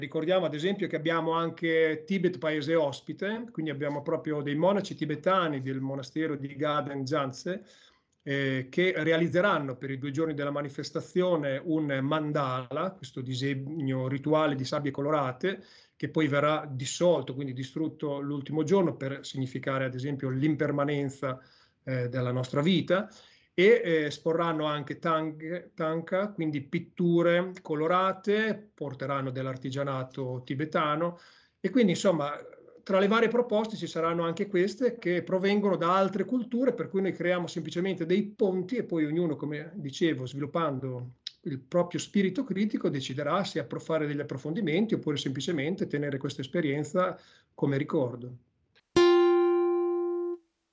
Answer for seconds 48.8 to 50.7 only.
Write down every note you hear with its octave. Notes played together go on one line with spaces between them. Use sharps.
F4 G5